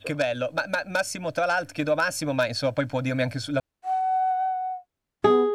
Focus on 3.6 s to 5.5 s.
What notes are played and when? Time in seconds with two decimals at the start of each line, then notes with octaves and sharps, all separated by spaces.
3.84 F#5
5.24 B3 G#4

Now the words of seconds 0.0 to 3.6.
Che bello. Ma, ma, Massimo, tra l'altro, chiedo a Massimo, ma insomma poi può dirmi anche sulla